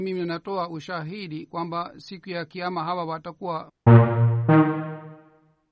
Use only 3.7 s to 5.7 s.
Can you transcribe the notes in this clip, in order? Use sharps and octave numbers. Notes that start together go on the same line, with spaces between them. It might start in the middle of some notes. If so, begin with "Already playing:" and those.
A#2
D#3